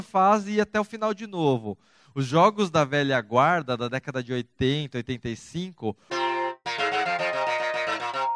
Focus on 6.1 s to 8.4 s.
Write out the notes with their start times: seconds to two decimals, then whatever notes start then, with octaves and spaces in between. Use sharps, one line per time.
6.11 C3 C4 F4
6.66 A#2 A#3
6.78 G#2 G#3 F5
6.92 G#2 G#3 F#5
7.05 F2 F3 F5
7.19 F2 F3 D#5
7.33 C3
7.47 A#2
7.60 A#2
7.74 A#2
7.87 G#2
8.00 A#2
8.13 C3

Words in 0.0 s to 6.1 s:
fase e ir até o final de novo. Os jogos da velha guarda, da década de 80, 85,